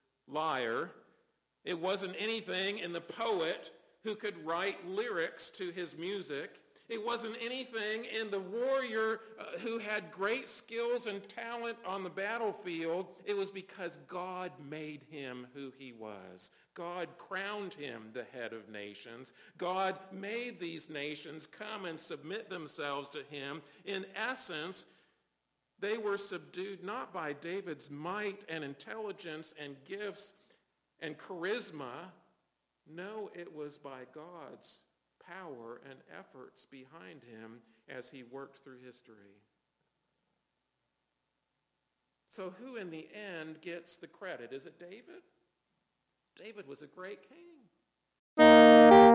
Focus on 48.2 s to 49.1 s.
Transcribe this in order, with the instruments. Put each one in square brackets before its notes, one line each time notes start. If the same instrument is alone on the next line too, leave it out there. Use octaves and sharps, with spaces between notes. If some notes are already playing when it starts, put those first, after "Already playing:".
[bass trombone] A#3 [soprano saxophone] D#4
[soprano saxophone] G4